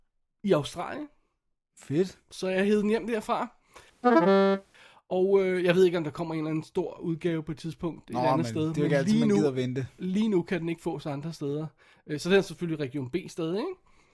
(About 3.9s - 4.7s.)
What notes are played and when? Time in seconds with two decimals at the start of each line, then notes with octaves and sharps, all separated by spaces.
4.05 B3
4.10 A#3
4.15 E4
4.20 F3
4.25 G3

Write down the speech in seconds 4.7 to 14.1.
Og øh, jeg ved ikke, om der kommer en eller anden stor udgave på et tidspunkt et Nå, andet men sted. det er jo ikke altid, man nu, gider vente. Lige nu kan den ikke fås andre steder. Øh, så den er selvfølgelig Region B stadig, ikke?